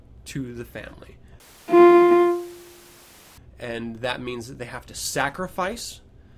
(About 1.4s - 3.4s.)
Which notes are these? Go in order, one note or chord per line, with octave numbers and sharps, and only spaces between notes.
F4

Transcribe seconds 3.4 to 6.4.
And that means that they have to sacrifice